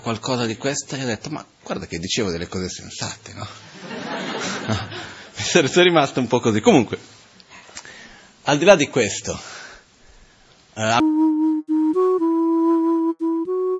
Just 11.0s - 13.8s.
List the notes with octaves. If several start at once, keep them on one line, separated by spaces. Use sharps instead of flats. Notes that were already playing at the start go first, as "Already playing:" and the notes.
Already playing: D#4
D#4
F#4
E4
E4
F#4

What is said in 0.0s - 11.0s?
qualcosa di questo e ho detto, ma guarda che dicevo delle cose sensate, no? no. Sono rimasto un po' così. Comunque, al di là di questo, eh, a